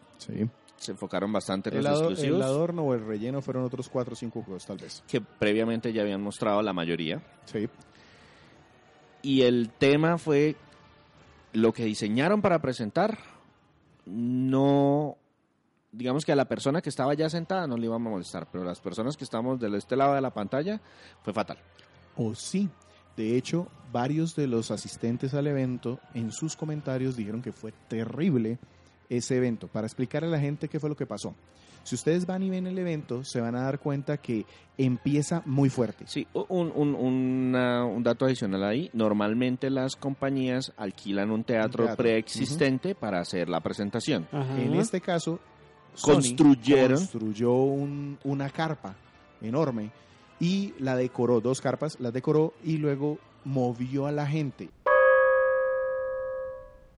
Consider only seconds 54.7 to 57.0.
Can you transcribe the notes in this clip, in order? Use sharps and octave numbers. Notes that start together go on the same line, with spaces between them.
C5 D5 B5 C#6 D#6 G#6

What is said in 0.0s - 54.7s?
Sí. Se enfocaron bastante en El, los exclusivos, el adorno o el relleno fueron otros cuatro o cinco juegos, tal vez. que previamente ya habían mostrado la mayoría. Sí. Y el tema fue lo que diseñaron para presentar. No, digamos que a la persona que estaba ya sentada no le iba a molestar, pero las personas que estamos de este lado de la pantalla fue fatal. O sí. De hecho, varios de los asistentes al evento en sus comentarios dijeron que fue terrible ese evento. Para explicarle a la gente qué fue lo que pasó. Si ustedes van y ven el evento, se van a dar cuenta que empieza muy fuerte. Sí, un, un, una- un dato adicional ahí. Normalmente las compañías alquilan un teatro, preexistente para hacer la presentación. Ajá. En este caso, Sony Construyeron. construyó un- una carpa enorme y la decoró, dos carpas, las decoró y luego movió a la gente.